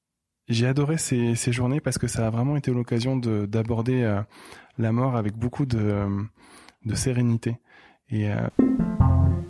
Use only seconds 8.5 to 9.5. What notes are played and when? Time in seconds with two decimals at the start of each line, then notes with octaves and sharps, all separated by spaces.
8.59 A3 C4
8.79 F3 A3
9.00 F2 C3 F3
9.10 F3
9.20 D#3
9.26 F#3
9.30 F3